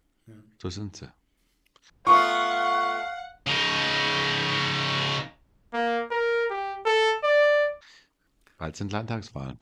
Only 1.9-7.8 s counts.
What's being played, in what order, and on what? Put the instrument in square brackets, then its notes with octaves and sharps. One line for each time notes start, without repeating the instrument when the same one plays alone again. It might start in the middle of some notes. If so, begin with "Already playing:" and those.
[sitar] A3 B3 F4 [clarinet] F5 [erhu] F#5 [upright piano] C#6
[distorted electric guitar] C#3 D#4
[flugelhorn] A#3
A#4
G4
A4
D5